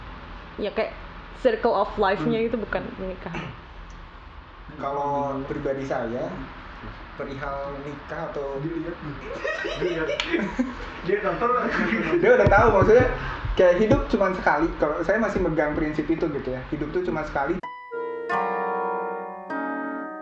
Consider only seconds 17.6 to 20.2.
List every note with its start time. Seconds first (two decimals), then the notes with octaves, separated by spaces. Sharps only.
17.63 B5
17.92 F2 E4 A#4
18.29 F#3 G3 F4
19.50 D3 A#3 C#4 D#4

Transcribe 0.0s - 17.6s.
ya kayak circle of life-nya itu bukan pernikahan Kalau pribadi saya perihal nikah atau Dia nonton. dia udah tahu maksudnya kayak hidup cuma sekali. Kalau saya masih megang prinsip itu gitu ya. Hidup tuh cuma sekali.